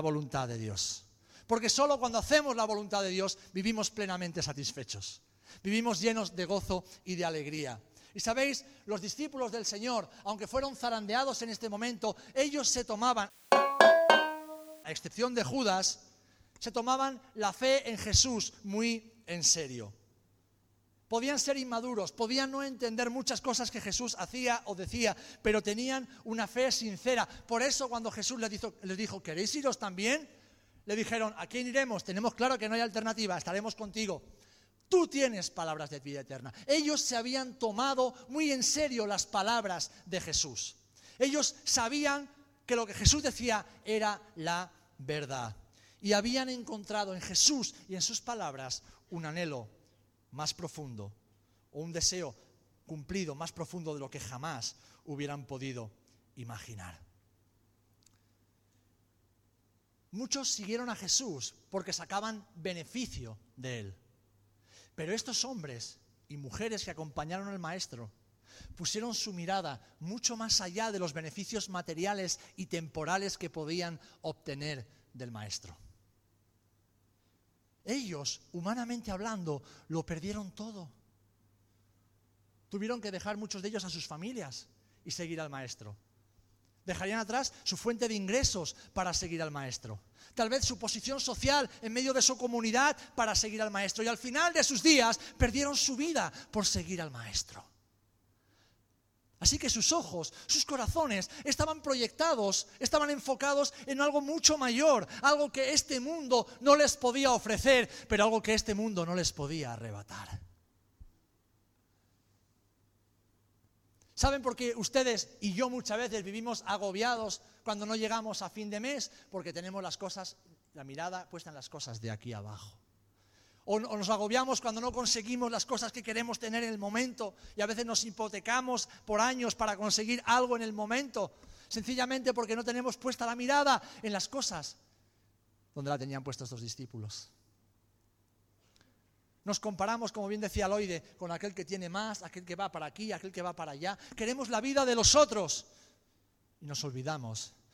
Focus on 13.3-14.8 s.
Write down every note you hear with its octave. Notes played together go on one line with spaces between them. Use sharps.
C#4
E4
D#4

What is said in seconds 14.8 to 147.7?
a excepción de Judas, se tomaban la fe en Jesús muy en serio. Podían ser inmaduros, podían no entender muchas cosas que Jesús hacía o decía, pero tenían una fe sincera. Por eso cuando Jesús les dijo, les dijo ¿queréis iros también? Le dijeron, ¿a quién iremos? Tenemos claro que no hay alternativa, estaremos contigo. Tú tienes palabras de vida eterna. Ellos se habían tomado muy en serio las palabras de Jesús. Ellos sabían que lo que Jesús decía era la verdad. Y habían encontrado en Jesús y en sus palabras un anhelo más profundo o un deseo cumplido más profundo de lo que jamás hubieran podido imaginar. Muchos siguieron a Jesús porque sacaban beneficio de él. Pero estos hombres y mujeres que acompañaron al Maestro pusieron su mirada mucho más allá de los beneficios materiales y temporales que podían obtener del Maestro. Ellos, humanamente hablando, lo perdieron todo. Tuvieron que dejar muchos de ellos a sus familias y seguir al maestro. Dejarían atrás su fuente de ingresos para seguir al maestro. Tal vez su posición social en medio de su comunidad para seguir al maestro. Y al final de sus días perdieron su vida por seguir al maestro. Así que sus ojos, sus corazones estaban proyectados, estaban enfocados en algo mucho mayor, algo que este mundo no les podía ofrecer, pero algo que este mundo no les podía arrebatar. ¿Saben por qué ustedes y yo muchas veces vivimos agobiados cuando no llegamos a fin de mes? Porque tenemos las cosas, la mirada puesta en las cosas de aquí abajo. O, nos agobiamos cuando no conseguimos las cosas que queremos tener en el momento y a veces nos hipotecamos por años para conseguir algo en el momento, sencillamente porque no tenemos puesta la mirada en las cosas donde la tenían puestos estos discípulos. Nos comparamos, como bien decía Loide, con aquel que tiene más, aquel que va para aquí, aquel que va para allá. Queremos la vida de los otros y nos olvidamos